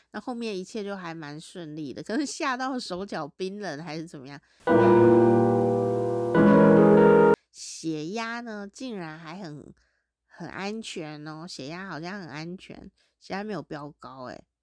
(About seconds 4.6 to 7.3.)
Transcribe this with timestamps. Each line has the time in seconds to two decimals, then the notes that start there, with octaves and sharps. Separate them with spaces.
4.67 A#2 G3 A#3 E4 G4 B4
6.35 E3 G#3 C#4 B4
6.55 A#4
6.77 G#4
6.97 A#4